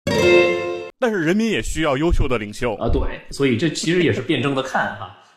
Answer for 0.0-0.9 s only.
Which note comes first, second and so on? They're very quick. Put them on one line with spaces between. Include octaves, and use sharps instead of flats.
C#5 A#4 A4 C5 F4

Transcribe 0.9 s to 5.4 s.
但是人民也需要优秀的领袖啊，对，所以这其实也是辩证的看哈，